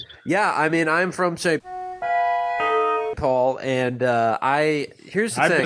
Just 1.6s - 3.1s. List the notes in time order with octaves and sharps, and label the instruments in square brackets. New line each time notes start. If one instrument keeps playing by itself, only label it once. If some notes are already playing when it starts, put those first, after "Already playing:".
[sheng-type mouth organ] F#4
[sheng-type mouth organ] B4 G#5 B5 [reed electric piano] F5
[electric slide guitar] D#4 [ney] A4
[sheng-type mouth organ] C#6